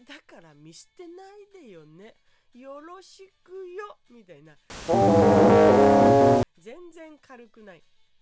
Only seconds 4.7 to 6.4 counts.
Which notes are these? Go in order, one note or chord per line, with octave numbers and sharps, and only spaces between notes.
E3
A#2 G3
G2
G#2 E3
G#2 D#3
E3
G2 D#3
A#2 E3
G#2 D#3
B2
C#3
B2
A#2
B2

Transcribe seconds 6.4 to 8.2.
全然軽くない。